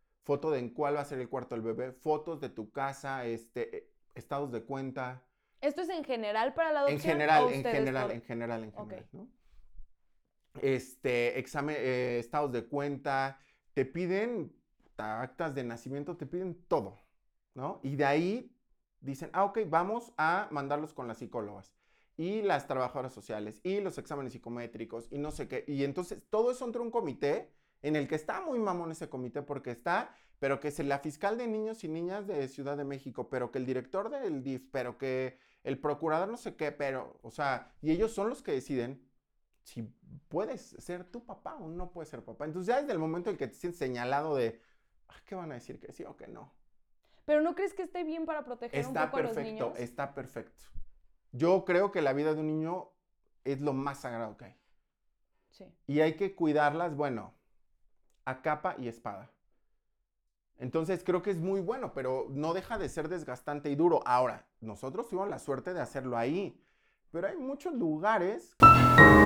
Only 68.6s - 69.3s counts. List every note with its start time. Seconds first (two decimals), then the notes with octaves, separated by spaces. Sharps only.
68.62 E1 E6
68.98 D#2 D#3 G#3 A#6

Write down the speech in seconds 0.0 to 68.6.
foto de en cuál va a ser el cuarto del bebé, fotos de tu casa, este, eh, estados de cuenta, ¿Esto es en general para la adopción? En general, en general, por- en general, en general, ¿no? Este, examen, eh, estados de cuenta, te piden ta- actas de nacimiento, te piden todo, ¿no? Y de ahí dicen, ah, ok, vamos a mandarlos con las psicólogas y las trabajadoras sociales y los exámenes psicométricos y no sé qué. Y entonces todo eso entra un comité en el que está muy mamón ese comité porque está, pero que es la fiscal de niños y niñas de Ciudad de México, pero que el director del DIF, pero que el procurador no sé qué, pero, o sea, y ellos son los que deciden si puedes ser tu papá o no puedes ser papá. Entonces ya desde el momento en que te sientes señalado de, "Ah, ¿qué van a decir? Que sí o que no. Pero ¿no crees que esté bien para proteger un Está poco a los niños? está perfecto. Yo creo que la vida de un niño es lo más sagrado que hay. Sí. Y hay que cuidarlas, bueno, a capa y espada. Entonces creo que es muy bueno, pero no deja de ser desgastante y duro. Ahora, nosotros tuvimos la suerte de hacerlo ahí, pero hay muchos lugares,